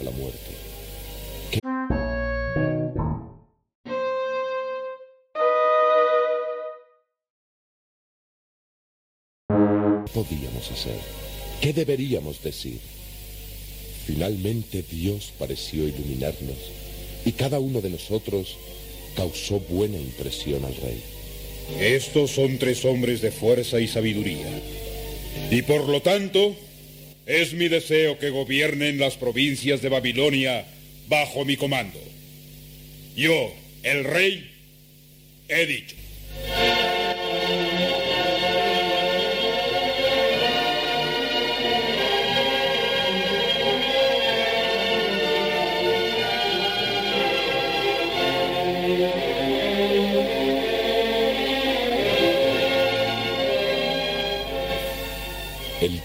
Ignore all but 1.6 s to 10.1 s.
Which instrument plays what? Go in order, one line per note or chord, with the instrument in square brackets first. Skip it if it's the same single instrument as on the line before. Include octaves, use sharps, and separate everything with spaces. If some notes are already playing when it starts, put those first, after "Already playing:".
[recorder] C4
[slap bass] A#1 [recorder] C#5
[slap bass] B2 D#3
D#1 A2
[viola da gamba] C5
[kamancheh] B4 D#5
[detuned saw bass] G#2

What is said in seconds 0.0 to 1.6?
a la muerte. ¿Qué